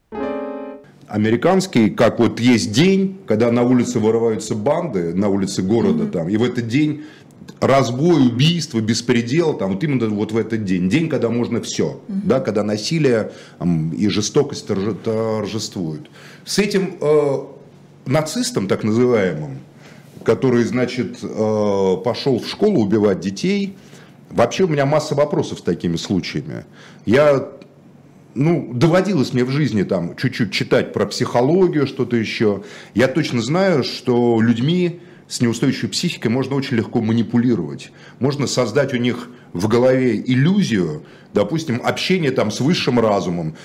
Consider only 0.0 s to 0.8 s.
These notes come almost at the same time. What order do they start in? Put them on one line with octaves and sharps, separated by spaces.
A3 G#4 C#4 C4 D5